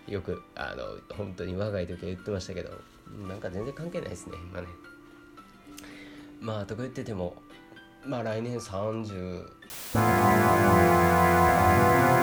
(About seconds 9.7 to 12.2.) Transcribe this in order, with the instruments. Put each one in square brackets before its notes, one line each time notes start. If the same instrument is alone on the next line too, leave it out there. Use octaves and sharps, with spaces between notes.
[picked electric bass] A2 [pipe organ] E3 B3 F4
[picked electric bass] G2
A2
G2
F2
F2
G2
B2
C3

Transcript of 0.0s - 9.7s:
よくあの本当に若い時は言ってましたけどなんか全然関係ないですね今ね。まあとか言ってても まあ来年30